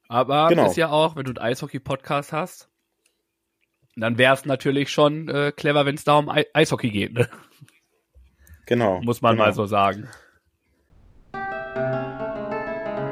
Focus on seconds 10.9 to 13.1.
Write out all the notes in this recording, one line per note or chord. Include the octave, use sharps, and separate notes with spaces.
G4
E5
C3
C#4
A3
G#3
A4
E4
G#3
C#3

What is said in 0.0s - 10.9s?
Aber Genau. ist ja auch, wenn du einen Eishockey-Podcast hast, dann wäre es natürlich schon äh, clever, wenn es da um Ei- Eishockey geht, ne? Genau. muss man genau. mal so sagen.